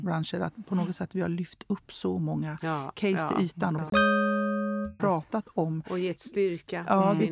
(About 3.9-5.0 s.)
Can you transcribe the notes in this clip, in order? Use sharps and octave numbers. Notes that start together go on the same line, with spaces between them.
G#3 C#5 D#6 G6